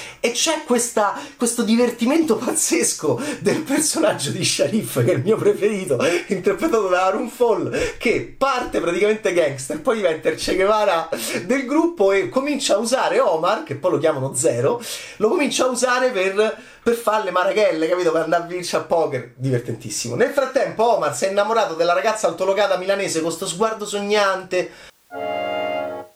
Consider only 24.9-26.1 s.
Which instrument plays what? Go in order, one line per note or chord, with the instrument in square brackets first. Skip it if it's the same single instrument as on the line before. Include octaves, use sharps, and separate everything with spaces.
[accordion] G2 A#2 C#4 [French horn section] A4 D#5 [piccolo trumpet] F5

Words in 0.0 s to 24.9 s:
e c'è questa, questo divertimento pazzesco del personaggio di Sharif che è il mio preferito interpretato da Arun Fall che parte praticamente gangster poi diventa il Che Guevara del gruppo e comincia a usare Omar che poi lo chiamano Zero lo comincia a usare per per fare le marachelle, capito? Per andare a vincere a poker. Divertentissimo. Nel frattempo, Omar si è innamorato della ragazza altolocata milanese con sto sguardo sognante.